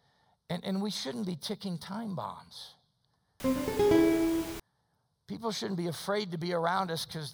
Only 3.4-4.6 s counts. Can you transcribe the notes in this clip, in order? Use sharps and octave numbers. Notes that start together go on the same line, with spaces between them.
C4
D4
A4
G#4
E4